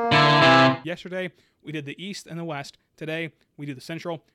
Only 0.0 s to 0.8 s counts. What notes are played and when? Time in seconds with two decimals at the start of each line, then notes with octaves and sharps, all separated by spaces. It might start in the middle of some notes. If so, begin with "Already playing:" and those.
Already playing: A#3
0.12 D3 E4
0.41 C3 E3